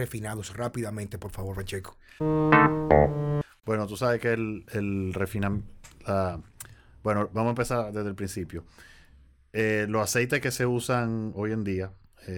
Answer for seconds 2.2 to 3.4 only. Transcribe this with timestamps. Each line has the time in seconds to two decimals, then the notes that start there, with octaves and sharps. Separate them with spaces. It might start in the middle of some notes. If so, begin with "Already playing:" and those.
Already playing: D#3
2.52 D3 A3 D#4 A4
2.91 D2 D3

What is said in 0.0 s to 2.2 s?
refinados rápidamente, por favor, Pacheco.